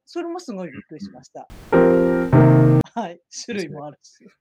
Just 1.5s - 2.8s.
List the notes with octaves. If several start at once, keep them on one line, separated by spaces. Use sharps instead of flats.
F3 C4 G4 A#4
C3 D#3 A#3